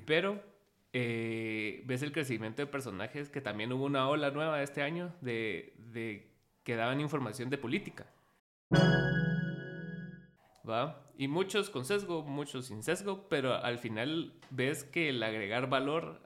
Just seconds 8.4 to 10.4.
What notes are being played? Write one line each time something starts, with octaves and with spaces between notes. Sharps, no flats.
B1 C#3 E3 F#3 F#6 G#6